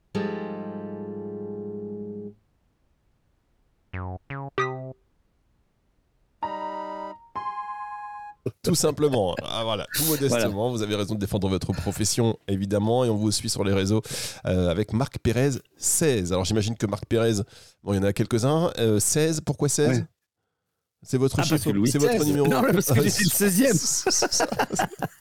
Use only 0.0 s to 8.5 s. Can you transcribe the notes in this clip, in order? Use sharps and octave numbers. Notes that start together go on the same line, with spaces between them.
G#2 F3 G3 G#3 F4 A4
F#2
C#3
C3 G4 D#6 B6
G3 D#4 A#5 B5
G#5 C6